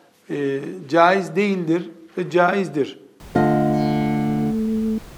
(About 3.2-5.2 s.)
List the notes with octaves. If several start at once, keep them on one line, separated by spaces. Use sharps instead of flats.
D3 A3 F4 D#5